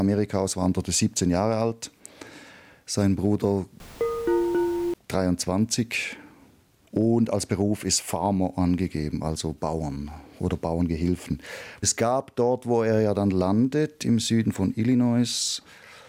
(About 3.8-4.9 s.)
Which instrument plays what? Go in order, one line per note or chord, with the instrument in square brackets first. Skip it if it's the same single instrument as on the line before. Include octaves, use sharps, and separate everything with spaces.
[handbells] A#4
F4
F4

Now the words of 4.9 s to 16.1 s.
23 und als Beruf ist Farmer angegeben, also Bauern oder Bauerngehilfen. Es gab dort, wo er ja dann landet, im Süden von Illinois